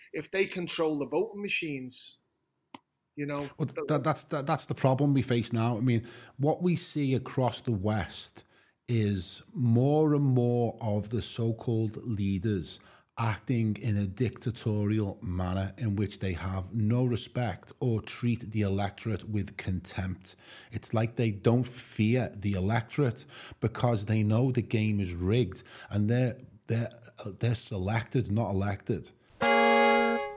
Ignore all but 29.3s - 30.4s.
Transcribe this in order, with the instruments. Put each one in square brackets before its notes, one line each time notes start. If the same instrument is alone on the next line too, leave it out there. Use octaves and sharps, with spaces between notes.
[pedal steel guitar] A#3 [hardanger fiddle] G#4 [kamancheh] C#5